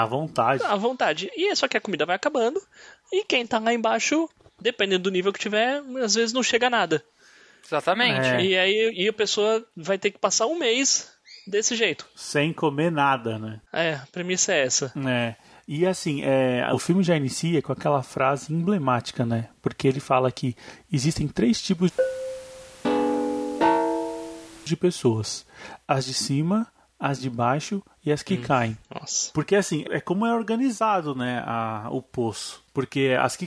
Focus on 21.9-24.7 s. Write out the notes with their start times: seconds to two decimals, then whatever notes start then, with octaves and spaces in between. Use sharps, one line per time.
21.99 C5
22.85 B3 D4 G#4
23.61 E4 A#4 C#5 E5 A5 A#5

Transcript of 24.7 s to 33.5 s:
de pessoas: as de cima, as de baixo e as que caem. Nossa. Porque assim, é como é organizado, né, a, o poço. Porque as que